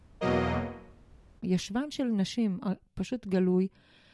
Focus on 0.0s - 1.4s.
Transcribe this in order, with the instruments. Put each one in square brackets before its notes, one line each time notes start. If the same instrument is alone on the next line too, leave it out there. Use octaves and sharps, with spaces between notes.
[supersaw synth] E2 B2 F#3 A#3 D#5